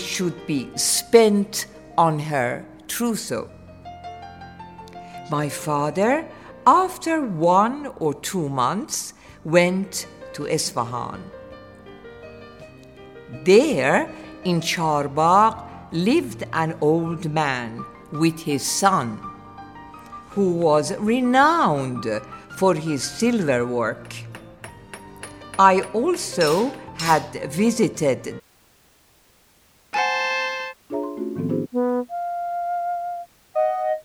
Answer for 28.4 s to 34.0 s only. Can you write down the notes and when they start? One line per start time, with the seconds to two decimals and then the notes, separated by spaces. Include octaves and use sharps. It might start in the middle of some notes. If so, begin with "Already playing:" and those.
29.94 C5 F#5 G#5 A5
30.90 D4 F4 G#4 C#5 E5 A#5
31.03 C6
31.17 A3 C#4 F4 F#4
31.36 A2 D#3 F3 B3 C4 A4
31.49 B3 D4 E4 F#4 G#4 C5
31.73 B3
32.10 F5
33.55 D#5 F#5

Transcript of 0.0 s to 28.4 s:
should be spent on her trousseau. My father, after one or two months, went to Isfahan. There, in Charbagh, lived an old man with his son, who was renowned for his silver work. I also had visited